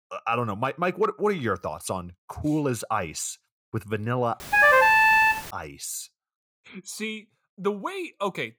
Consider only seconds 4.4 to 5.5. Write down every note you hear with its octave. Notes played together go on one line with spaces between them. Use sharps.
G#5
D5
C5
A5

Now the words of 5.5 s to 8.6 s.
Ice? See, the way okay,